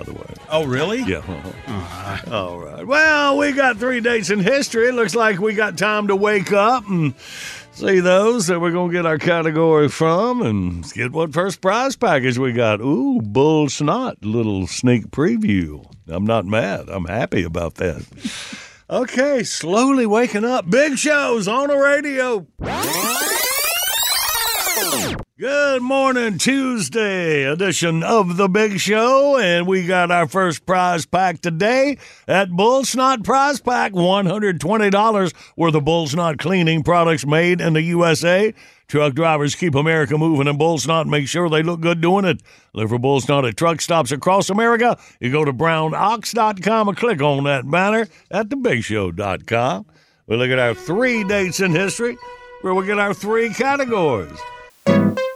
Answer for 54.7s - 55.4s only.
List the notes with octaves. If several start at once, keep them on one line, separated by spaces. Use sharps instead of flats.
G#2 E3 G3 B3 C#5
C5